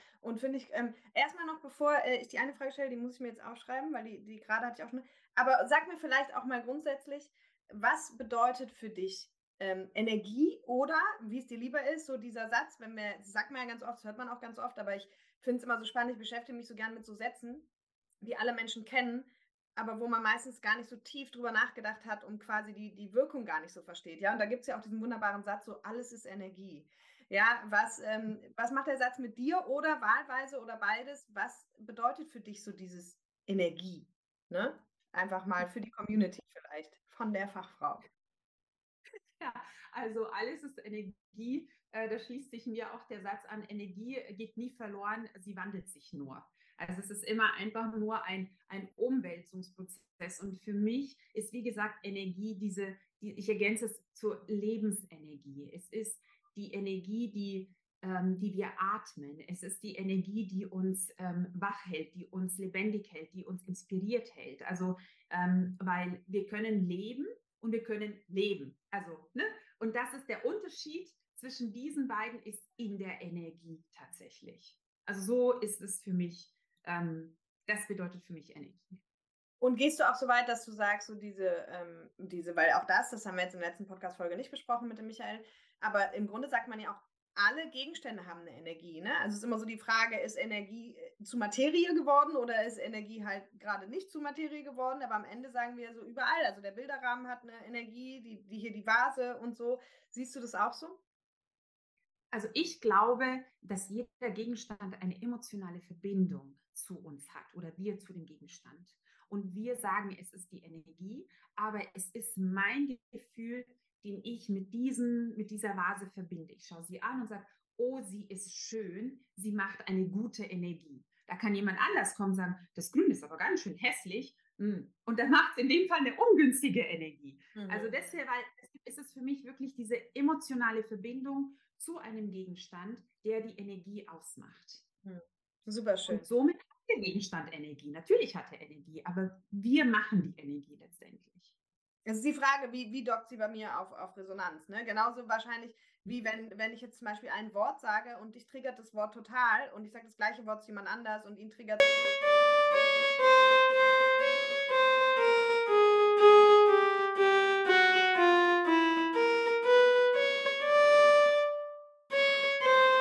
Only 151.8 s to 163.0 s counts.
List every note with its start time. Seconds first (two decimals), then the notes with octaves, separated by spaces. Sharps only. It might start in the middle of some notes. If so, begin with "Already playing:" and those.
Already playing: C#5
152.23 D5
152.73 C#5
153.21 C5
153.71 C5
154.21 C#5
154.71 C5
155.19 A#4
155.68 G#4
156.19 G#4
156.67 G4
157.17 G4
157.67 F#4
158.17 F4
158.66 E4
159.15 A#4
159.65 B4
160.15 C#5
160.64 D5
162.13 C#5
162.62 C5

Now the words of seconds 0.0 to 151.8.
Und finde ich, ähm, erstmal noch, bevor äh, ich die eine Frage stelle, die muss ich mir jetzt aufschreiben, weil die, die gerade hatte ich auch schon. Aber sag mir vielleicht auch mal grundsätzlich, was bedeutet für dich ähm, Energie oder, wie es dir lieber ist, so dieser Satz, wenn das sagt man ja ganz oft, das hört man auch ganz oft, aber ich finde es immer so spannend, ich beschäftige mich so gern mit so Sätzen, die alle Menschen kennen, aber wo man meistens gar nicht so tief drüber nachgedacht hat und quasi die, die Wirkung gar nicht so versteht. Ja, und da gibt es ja auch diesen wunderbaren Satz, so alles ist Energie. Ja, was, ähm, was macht der Satz mit dir oder wahlweise oder beides? Was bedeutet für dich so dieses Energie? Ne? Einfach mal für die Community vielleicht von der Fachfrau. Ja, also alles ist Energie. Äh, da schließt sich mir auch der Satz an, Energie geht nie verloren, sie wandelt sich nur. Also es ist immer einfach nur ein, ein Umwälzungsprozess. Und für mich ist, wie gesagt, Energie diese, die, ich ergänze es zur Lebensenergie. Es ist die Energie, die, ähm, die wir atmen. Es ist die Energie, die uns ähm, wach hält, die uns lebendig hält, die uns inspiriert hält. Also, ähm, weil wir können leben und wir können leben. Also, ne? Und das ist der Unterschied zwischen diesen beiden, ist in der Energie tatsächlich. Also so ist es für mich ähm, das bedeutet für mich Energie. Und gehst du auch so weit, dass du sagst, so diese, ähm, diese, weil auch das, das haben wir jetzt in der letzten Podcast-Folge nicht besprochen mit dem Michael, aber im Grunde sagt man ja auch, alle Gegenstände haben eine Energie. Ne? Also es ist immer so die Frage, ist Energie äh, zu Materie geworden oder ist Energie halt gerade nicht zu Materie geworden? Aber am Ende sagen wir so überall, also der Bilderrahmen hat eine Energie, die, die hier die Vase und so. Siehst du das auch so? Also ich glaube, dass jeder Gegenstand eine emotionale Verbindung zu uns hat oder wir zu dem Gegenstand. Und wir sagen, es ist die Energie, aber es ist mein Gefühl, den ich mit, diesen, mit dieser Vase verbinde. Ich schaue sie an und sage, oh, sie ist schön, sie macht eine gute Energie. Da kann jemand anders kommen und sagen, das Grün ist aber ganz schön hässlich. Hm. Und dann macht es in dem Fall eine ungünstige Energie. Mhm. Also deshalb ist es für mich wirklich diese emotionale Verbindung zu einem Gegenstand, der die Energie ausmacht. Mhm. Super schön. Und somit hat der Gegenstand Energie. Natürlich hat er Energie, aber wir machen die Energie letztendlich. Es ist die Frage, wie, wie dockt sie bei mir auf, auf Resonanz? Ne? Genauso wahrscheinlich, wie wenn, wenn ich jetzt zum Beispiel ein Wort sage und dich triggert das Wort total und ich sage das gleiche Wort zu jemand anders und ihn triggert